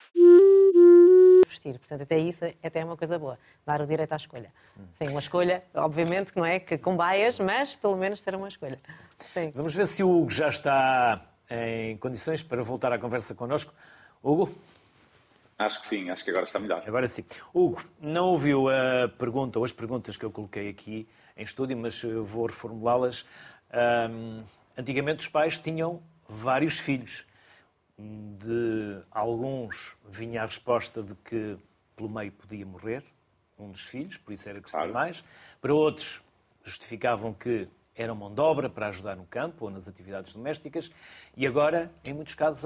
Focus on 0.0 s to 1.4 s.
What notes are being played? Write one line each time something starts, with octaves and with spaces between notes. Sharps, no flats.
F4
G4
F4
F#4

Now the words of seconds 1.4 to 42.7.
vestir. Portanto, até isso até é uma coisa boa, dar o direito à escolha. Sim, uma escolha, obviamente, que não é que com baias, mas pelo menos ter uma escolha. Sim. Vamos ver se o Hugo já está em condições para voltar à conversa connosco. Hugo? Acho que sim, acho que agora está melhor. Agora sim. Hugo, não ouviu a pergunta ou as perguntas que eu coloquei aqui em estúdio, mas vou reformulá-las. Um, antigamente os pais tinham vários filhos de alguns vinha a resposta de que pelo meio podia morrer um dos filhos, por isso era que se claro. mais. Para outros, justificavam que era mão de obra para ajudar no campo ou nas atividades domésticas. E agora, em muitos casos,